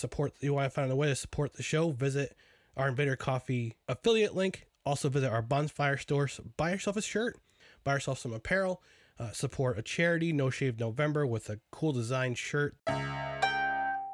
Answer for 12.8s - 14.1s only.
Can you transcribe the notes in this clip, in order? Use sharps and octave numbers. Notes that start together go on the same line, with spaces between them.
C#2 E5
G5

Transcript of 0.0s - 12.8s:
to support, you want to find a way to support the show, visit our Invader Coffee affiliate link. Also visit our bonfire stores. Buy yourself a shirt, buy yourself some apparel, uh, support a charity, No Shave November, with a cool design shirt